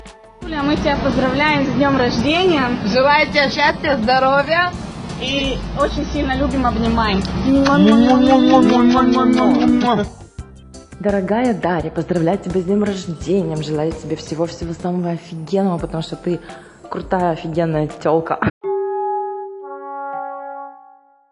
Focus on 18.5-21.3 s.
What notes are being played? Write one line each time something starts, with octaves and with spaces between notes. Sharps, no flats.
G4 G#4 G#5
C#4
G5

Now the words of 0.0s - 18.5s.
Юля, мы тебя поздравляем с днем рождения. Желаю тебе счастья, здоровья и очень сильно любим, обнимаем. Дорогая Дарья, поздравляю тебя с днем рождения. Желаю тебе всего-всего самого офигенного, потому что ты крутая, офигенная телка.